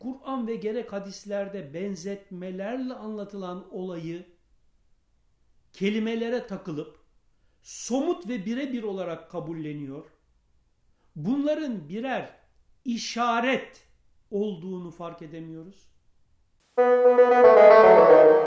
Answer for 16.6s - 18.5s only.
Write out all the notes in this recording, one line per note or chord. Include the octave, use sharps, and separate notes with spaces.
B3
B3
B3
B3
A3
G#3
A3
F#3
E3
D#3